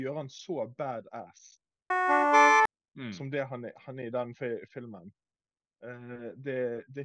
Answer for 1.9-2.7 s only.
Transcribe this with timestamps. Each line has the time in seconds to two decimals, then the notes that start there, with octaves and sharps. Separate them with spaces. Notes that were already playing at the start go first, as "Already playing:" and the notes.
Already playing: F#4
2.09 D4
2.33 A4 C6 D6